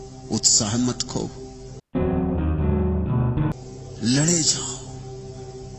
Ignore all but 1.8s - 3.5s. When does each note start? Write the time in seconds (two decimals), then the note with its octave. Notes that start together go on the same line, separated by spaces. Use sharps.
1.95 D1 E2 F#3 C4
2.33 D#2 D#3
2.58 D#2 G#2 D3 F#3
3.06 D2 B2
3.37 A1 D3 D#3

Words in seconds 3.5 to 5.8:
लड़े जाओ।